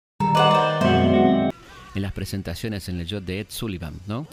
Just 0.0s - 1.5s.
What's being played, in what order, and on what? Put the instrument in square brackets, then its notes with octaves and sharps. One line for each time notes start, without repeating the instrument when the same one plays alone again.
[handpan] D#3 G3 [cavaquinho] A4 [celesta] A#5
[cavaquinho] B4 C5 F#5 [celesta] D#5 D6 F#7
[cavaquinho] C5 D5
[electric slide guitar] F#2 B2 F#4 [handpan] G#3 C4 [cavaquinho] C5 [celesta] E5 B6
[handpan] G#3 C4 [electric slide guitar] F#4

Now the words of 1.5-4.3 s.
en las presentaciones en el yacht de Ed Sullivan, ¿no?